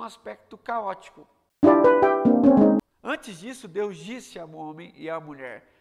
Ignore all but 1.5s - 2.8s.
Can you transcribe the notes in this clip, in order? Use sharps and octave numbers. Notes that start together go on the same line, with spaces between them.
D4 E4 F4 G4 D5
B4
G4 E5 G5
A#3 C4 D4
C4 C#4
G#3 D#4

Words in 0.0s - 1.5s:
aspecto caótico.